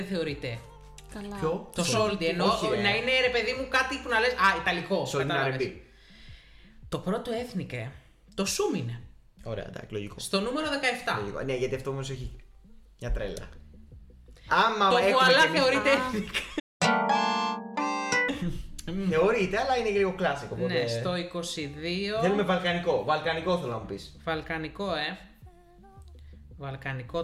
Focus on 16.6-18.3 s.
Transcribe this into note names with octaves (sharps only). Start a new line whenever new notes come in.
G3 A3 A#3 B4 F#5
D4 F4 G#5
D4 G4 C5
B4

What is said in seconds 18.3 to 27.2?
έθνικ. Θεωρείται, αλλά είναι και λίγο κλάσικο. Οπότε... Ναι, στο 22. Θέλουμε βαλκανικό. Βαλκανικό θέλω να μου πεις. Βαλκανικό, ε. Βαλκανικό